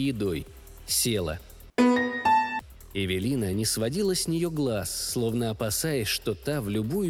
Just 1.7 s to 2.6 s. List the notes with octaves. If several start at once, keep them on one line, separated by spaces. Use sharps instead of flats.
B3
A#6
A5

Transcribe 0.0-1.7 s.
едой. Села.